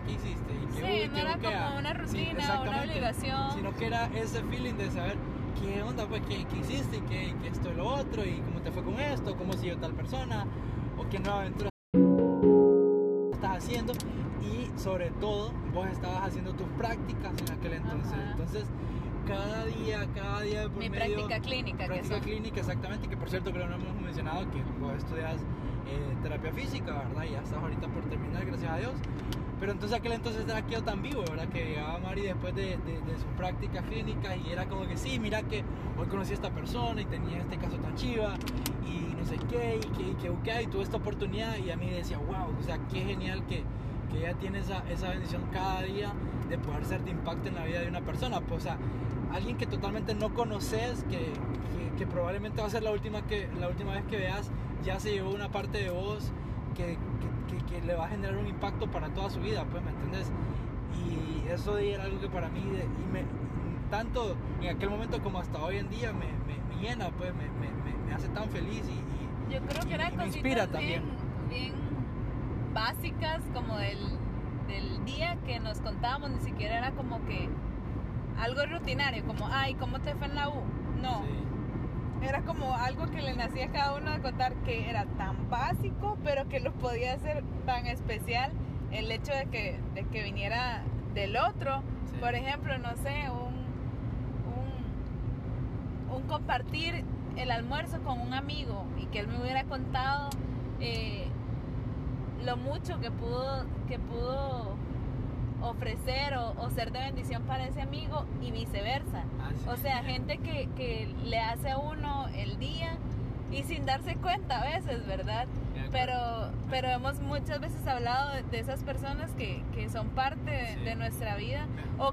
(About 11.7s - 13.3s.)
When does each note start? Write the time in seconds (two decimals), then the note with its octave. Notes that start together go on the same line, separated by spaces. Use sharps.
11.94 F#3 C#4 F4 B4
12.18 A#4
12.42 F#3 C#4 F4 G#4